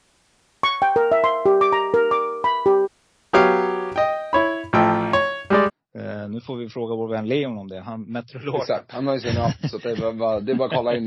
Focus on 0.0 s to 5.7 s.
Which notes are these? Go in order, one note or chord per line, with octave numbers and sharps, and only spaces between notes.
C#6
G5
A#4
E5
C6
G4
D6
A#5
A#4
D6
B5
G4
F#3 B3 G4 C#5 F5 D6
D#5 G5
E4 C#5 B5
A1 F3 A3 G5
C#5
G3 G#3 D5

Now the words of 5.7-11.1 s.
Eh, nu får vi fråga vår vän Leon om det. Han meteorolog. Exakt. Han har ju sin app, så det är bara, det är bara att kolla in